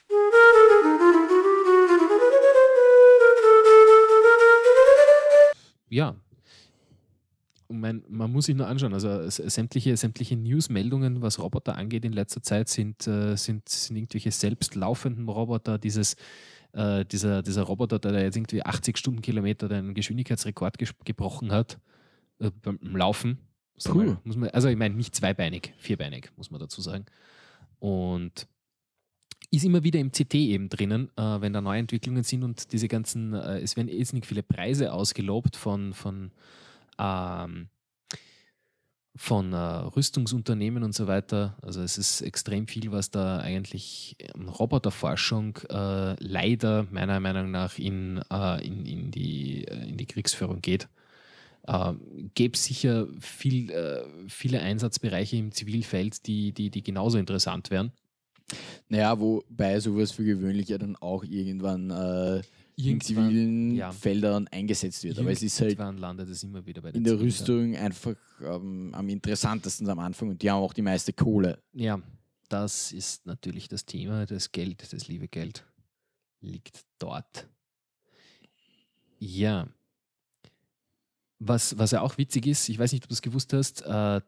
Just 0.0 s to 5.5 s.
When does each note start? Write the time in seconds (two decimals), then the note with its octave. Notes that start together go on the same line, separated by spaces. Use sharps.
0.10 G#4
0.32 A#4
0.53 A4
0.69 G#4
0.83 D#4
0.99 F4
1.13 E4
1.28 F#4
1.43 G4
1.65 F#4
1.88 F4
1.98 E4
2.09 G#4
2.20 B4
2.32 C#5
2.42 C#5
2.54 C5
2.75 B4
3.19 A#4
3.36 A#4
3.42 A4
3.64 A4
3.87 A4
4.08 A4
4.23 A#4
4.39 A#4
4.64 B4
4.75 C5
4.86 C#5
4.97 D5
5.08 D5
5.31 D5